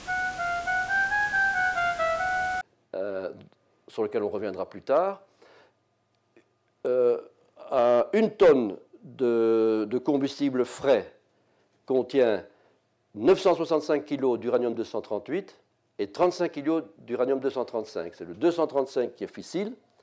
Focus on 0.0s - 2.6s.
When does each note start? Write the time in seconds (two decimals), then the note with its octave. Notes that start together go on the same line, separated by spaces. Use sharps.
0.09 F#5
0.39 F5
0.67 F#5
0.89 G5
1.11 G#5
1.33 G5
1.54 F#5
1.76 F5
1.99 E5
2.20 F#5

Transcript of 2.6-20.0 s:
euh, sur lequel on reviendra plus tard. une tonne de, de combustible frais contient 965 kg d'uranium-238 et 35 kg d'uranium-235. C'est le 235 qui est fissile